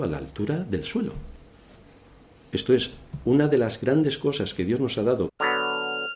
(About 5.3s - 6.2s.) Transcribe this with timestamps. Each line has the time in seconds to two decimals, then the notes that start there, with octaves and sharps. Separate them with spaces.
5.40 D3 F#3 B3 F6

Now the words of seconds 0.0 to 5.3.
a la altura del suelo. Esto es una de las grandes cosas que Dios nos ha dado,